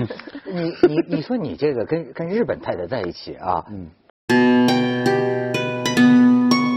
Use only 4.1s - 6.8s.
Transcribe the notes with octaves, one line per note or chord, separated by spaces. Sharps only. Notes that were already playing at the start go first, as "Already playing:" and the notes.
B2
G5
G4
B4
B5
B3
C#6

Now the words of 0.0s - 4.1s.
你你你说你这个跟跟日本太太在一起啊，嗯，